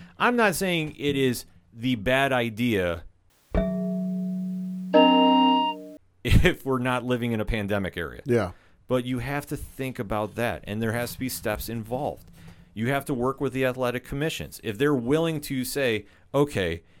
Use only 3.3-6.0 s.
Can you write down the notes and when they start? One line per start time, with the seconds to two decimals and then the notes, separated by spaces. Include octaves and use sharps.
3.55 D#3 F#3 G#4 E5
4.94 C4 D4 A#4 D#5 A#5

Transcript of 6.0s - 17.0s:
if we're not living in a pandemic area, Yeah, but you have to think about that, and there has to be steps involved. You have to work with the athletic commissions if they're willing to say, okay,